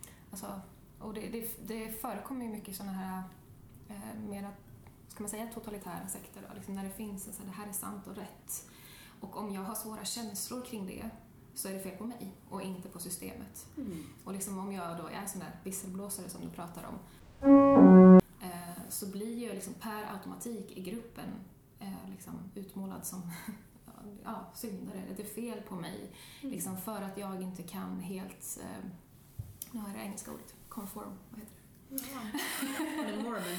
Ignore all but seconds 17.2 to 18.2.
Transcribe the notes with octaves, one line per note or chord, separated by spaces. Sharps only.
C#4
F#3